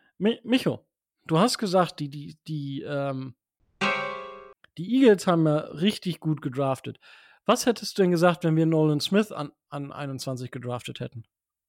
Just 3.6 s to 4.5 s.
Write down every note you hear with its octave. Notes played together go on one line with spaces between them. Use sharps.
G4 G#4 A#4 C5 C#5 E5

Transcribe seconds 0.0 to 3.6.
Micho, du hast gesagt, die, die, die, ähm,